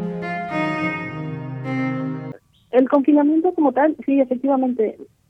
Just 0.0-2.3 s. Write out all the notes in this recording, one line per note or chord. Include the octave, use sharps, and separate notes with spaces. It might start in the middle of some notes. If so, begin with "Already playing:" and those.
Already playing: F3 G#3
F4
D#3 F#3 D#4
C#3 F3
C3 D#3
C4